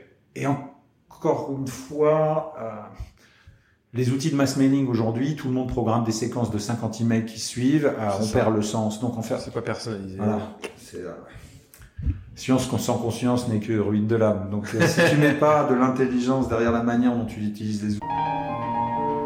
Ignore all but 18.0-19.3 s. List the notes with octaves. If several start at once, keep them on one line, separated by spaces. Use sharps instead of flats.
D#3 A#5
G#5
G5
D4 G#5
A#2 C6
A#5
A#2 G#5
A#5
D3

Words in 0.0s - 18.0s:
Et encore une fois, euh, les outils de mass mailing aujourd'hui, tout le monde programme des séquences de 50 emails qui suivent, euh, on ça. perd le sens. Donc on fait, C'est pas personnalisé. voilà. C'est, euh, Science sans conscience n'est que ruine de l'âme. Donc, euh, si tu mets pas de l'intelligence derrière la manière dont tu utilises les